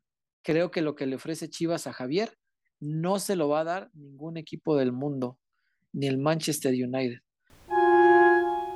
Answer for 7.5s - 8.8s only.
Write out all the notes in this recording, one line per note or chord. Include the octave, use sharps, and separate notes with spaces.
F4 F#4 G#5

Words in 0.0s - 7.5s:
creo que lo que le ofrece Chivas a Javier no se lo va a dar ningún equipo del mundo, ni el Manchester United,